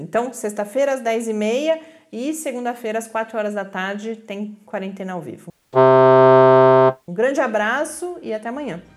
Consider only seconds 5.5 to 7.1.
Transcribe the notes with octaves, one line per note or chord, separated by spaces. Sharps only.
C3